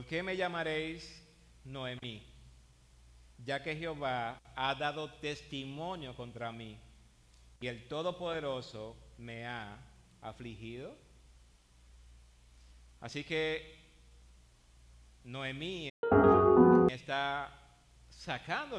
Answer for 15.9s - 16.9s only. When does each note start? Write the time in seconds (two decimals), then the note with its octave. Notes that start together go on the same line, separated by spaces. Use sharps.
16.03 A#4
16.12 F#2 G#4
16.24 G#4
16.34 F#4
16.56 F3 B3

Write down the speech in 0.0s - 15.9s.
qué me llamaréis Noemí? Ya que Jehová ha dado testimonio contra mí y el Todopoderoso me ha afligido. Así que Noemí